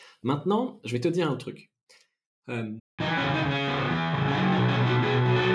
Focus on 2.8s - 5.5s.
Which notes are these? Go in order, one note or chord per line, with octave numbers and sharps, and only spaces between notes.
E3 D#4
C#4
C#3
D#4
C#3
C#4
B3
E3
C#3
C#4
F#3 D#4
D#4
B2
C#4 E4
B3
D#4 F#4
B2 E4 G#4
F#3
F#4 A4